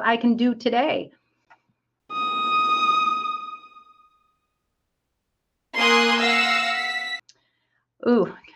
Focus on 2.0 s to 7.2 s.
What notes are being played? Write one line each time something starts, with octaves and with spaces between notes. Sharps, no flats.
D#6
A#3 G#5 C6 D#6 F#6
F5 F#5 E6 A#6
B6